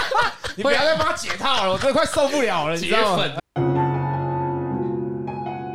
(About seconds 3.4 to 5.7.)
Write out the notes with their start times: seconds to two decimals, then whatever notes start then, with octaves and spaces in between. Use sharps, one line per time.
3.56 F#1 F2 C#3 F#5
3.75 A5
3.94 G#5
4.13 G#5
4.70 C#2 B2
5.27 G#5
5.46 F#5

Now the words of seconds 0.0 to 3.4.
你不要再帮他解套了，我真的快受不了了，你知道吗？